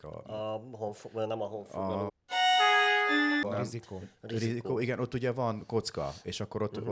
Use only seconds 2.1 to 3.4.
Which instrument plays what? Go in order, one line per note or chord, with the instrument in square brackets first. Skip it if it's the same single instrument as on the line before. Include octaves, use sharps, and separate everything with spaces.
[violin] F#5 A#5
[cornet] G#4
[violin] D4 A6